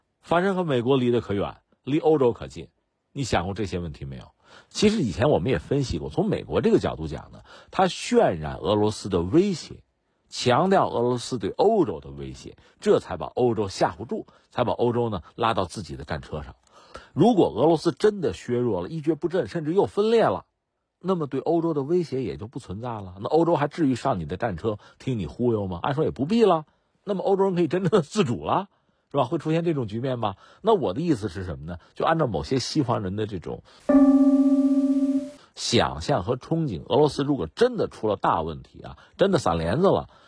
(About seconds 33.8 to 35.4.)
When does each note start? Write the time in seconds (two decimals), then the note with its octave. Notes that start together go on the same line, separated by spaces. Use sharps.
33.89 C4 C#4 D5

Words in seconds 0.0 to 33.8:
反正和美国离得可远，离欧洲可近。你想过这些问题没有？其实以前我们也分析过，从美国这个角度讲呢，它渲染俄罗斯的威胁，强调俄罗斯对欧洲的威胁，这才把欧洲吓唬住，才把欧洲呢拉到自己的战车上。如果俄罗斯真的削弱了，一蹶不振，甚至又分裂了，那么对欧洲的威胁也就不存在了。那欧洲还至于上你的战车听你忽悠吗？按说也不必了。那么欧洲人可以真正的自主了。是吧？会出现这种局面吗？那我的意思是什么呢？就按照某些西方人的这种